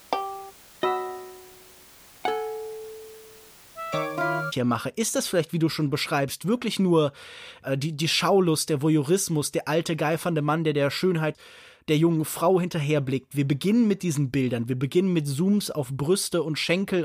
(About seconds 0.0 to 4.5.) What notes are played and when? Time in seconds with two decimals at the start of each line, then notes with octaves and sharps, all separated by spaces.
0.13 G4
0.83 F#4 D#5 B5 E6
2.25 A4 F#5 G#5
3.75 E5
3.92 D#3 C#5 D6
4.18 E4 F4 F6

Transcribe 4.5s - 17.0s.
hier mache? Ist das vielleicht, wie du schon beschreibst, wirklich nur äh, die, die Schaulust, der Voyeurismus, der alte geifernde Mann, der der Schönheit der jungen Frau hinterherblickt. Wir beginnen mit diesen Bildern. Wir beginnen mit Zooms auf Brüste und Schenkel